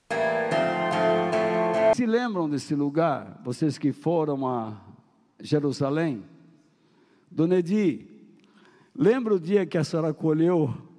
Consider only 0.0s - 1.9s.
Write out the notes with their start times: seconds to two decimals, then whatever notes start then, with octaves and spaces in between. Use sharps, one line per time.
0.10 A2 E3 G3 A#3
0.51 G#2 F3 A3 C4 F4
0.91 G#2 F3 A3 C4 F4
1.32 A2 F3 A3 C4
1.74 A2 F3 A3 C4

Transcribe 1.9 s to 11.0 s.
se lembram desse lugar? Vocês que foram a Jerusalém? Dona Edi, lembra o dia que a senhora colheu